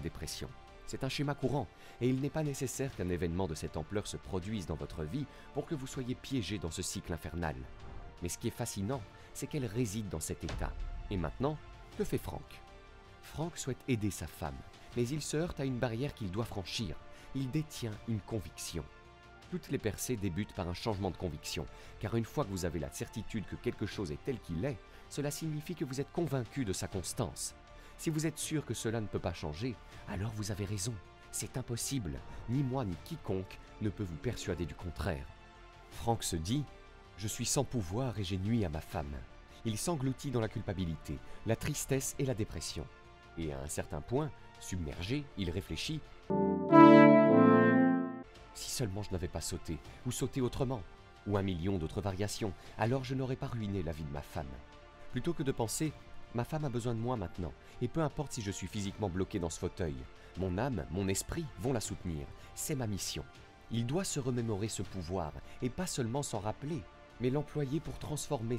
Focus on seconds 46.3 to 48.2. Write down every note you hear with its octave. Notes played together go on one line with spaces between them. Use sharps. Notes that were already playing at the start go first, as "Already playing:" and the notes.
Already playing: F2 D3 G3 D4
D3 A3 D4 E4
A#2 F3 A3 C4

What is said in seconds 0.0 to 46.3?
dépression. C'est un schéma courant, et il n'est pas nécessaire qu'un événement de cette ampleur se produise dans votre vie pour que vous soyez piégé dans ce cycle infernal. Mais ce qui est fascinant, c'est qu'elle réside dans cet état. Et maintenant, que fait Franck? Franck souhaite aider sa femme, mais il se heurte à une barrière qu'il doit franchir. Il détient une conviction. Toutes les percées débutent par un changement de conviction, car une fois que vous avez la certitude que quelque chose est tel qu'il est, cela signifie que vous êtes convaincu de sa constance. Si vous êtes sûr que cela ne peut pas changer, alors vous avez raison. C'est impossible. Ni moi ni quiconque ne peut vous persuader du contraire. Franck se dit Je suis sans pouvoir et j'ai nui à ma femme. Il s'engloutit dans la culpabilité, la tristesse et la dépression. Et à un certain point, submergé, il réfléchit